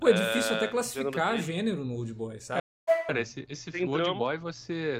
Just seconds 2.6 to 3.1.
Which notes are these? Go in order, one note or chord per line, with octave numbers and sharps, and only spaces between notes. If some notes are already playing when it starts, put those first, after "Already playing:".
E5